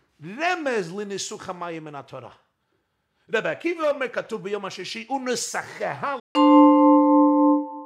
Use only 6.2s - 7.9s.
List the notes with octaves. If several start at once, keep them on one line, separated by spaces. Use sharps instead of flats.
D4 C5 A5 C6